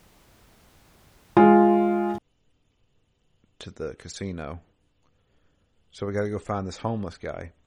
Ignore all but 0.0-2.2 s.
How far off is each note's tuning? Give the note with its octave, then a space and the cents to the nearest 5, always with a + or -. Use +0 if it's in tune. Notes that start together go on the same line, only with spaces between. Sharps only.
G#3 +0 F4 +0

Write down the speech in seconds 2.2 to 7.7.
to the casino. So we got to go find this homeless guy.